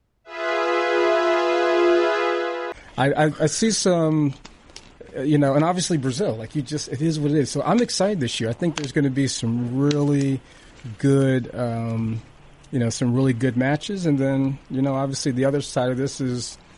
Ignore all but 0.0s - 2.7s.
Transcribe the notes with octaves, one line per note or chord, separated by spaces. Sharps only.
F4 G#4 B4 E5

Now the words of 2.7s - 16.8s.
I I, I see some. You know, and obviously Brazil, like you just, it is what it is. So I'm excited this year. I think there's going to be some really good, um, you know, some really good matches. And then, you know, obviously the other side of this is